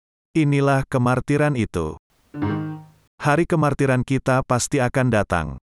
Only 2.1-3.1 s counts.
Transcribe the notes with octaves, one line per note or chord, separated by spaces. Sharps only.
D3
G#2
D#3